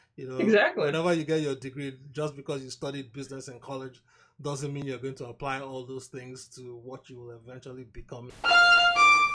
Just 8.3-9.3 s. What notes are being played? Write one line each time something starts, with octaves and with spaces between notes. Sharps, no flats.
F5 F6
D6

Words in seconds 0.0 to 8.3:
you know exactly whenever you get your degree just because you studied business in college doesn't mean you're going to apply all those things to what you will eventually become